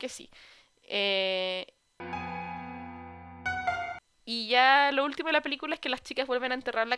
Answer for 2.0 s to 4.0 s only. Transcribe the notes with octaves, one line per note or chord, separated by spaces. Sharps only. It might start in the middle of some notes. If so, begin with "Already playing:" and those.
Already playing: F2 F3 B3
G#5
F#5
F5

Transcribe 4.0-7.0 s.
y ya lo último de la película es que las chicas vuelven a enterrar la